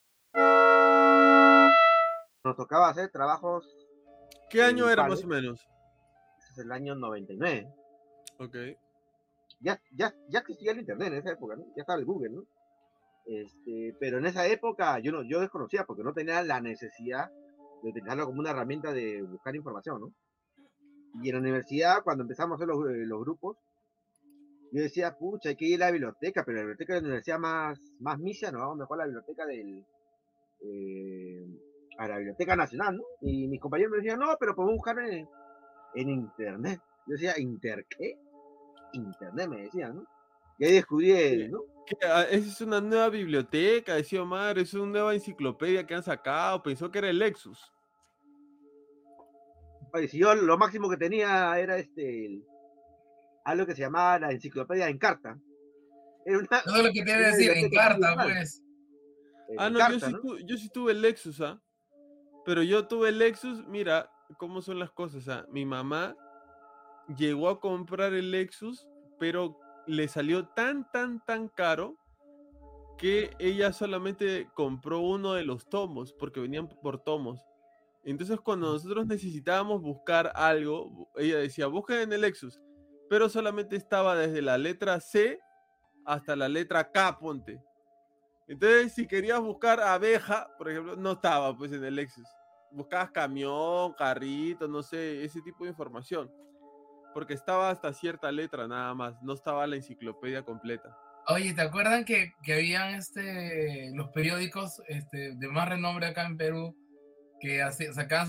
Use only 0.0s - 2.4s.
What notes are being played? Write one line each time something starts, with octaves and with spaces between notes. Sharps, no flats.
C#4 A#4 E5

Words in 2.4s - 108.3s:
nos tocaba hacer trabajos, ¿Qué año era más o menos? es el año 99, Ok. ya, ya, ya existía el internet en esa época, ¿no? Ya estaba el Google, ¿no? Este, pero en esa época yo no, yo desconocía porque no tenía la necesidad de utilizarlo como una herramienta de buscar información, ¿no? Y en la universidad, cuando empezamos a hacer los, eh, los grupos, yo decía, pucha, hay que ir a la biblioteca, pero la biblioteca de la universidad más, más misia, nos vamos mejor a la biblioteca del, eh, a la Biblioteca Nacional, ¿no? Y mis compañeros me decían, no, pero podemos buscar en, en internet. Yo decía, ¿inter qué? Internet me decían, ¿no? Y ahí descubrí el, ¿no? Ah, Esa es una nueva biblioteca, decía Omar, es una nueva enciclopedia que han sacado, pensó que era el Lexus. Oye, si yo lo máximo que tenía era este, el- algo que se llamaba la enciclopedia en carta. Era una, lo que te debe Una decir en biblioteca carta, virtual. pues. Ah, en no, yo, sí ¿no? tu- yo sí tuve el Lexus, ¿ah? Pero yo tuve el Lexus, mira cómo son las cosas, ¿ah? Mi mamá llegó a comprar el Lexus, pero le salió tan, tan, tan caro que ella solamente compró uno de los tomos, porque venían por tomos. Entonces, cuando nosotros necesitábamos buscar algo, ella decía, busquen en el Lexus, pero solamente estaba desde la letra C hasta la letra K, ponte. Entonces, si querías buscar abeja, por ejemplo, no estaba pues en el Lexus. Buscabas camión, carrito, no sé, ese tipo de información. Porque estaba hasta cierta letra nada más, no estaba la enciclopedia completa. Oye, ¿te acuerdan que, que habían este, los periódicos este, de más renombre acá en Perú que sacaban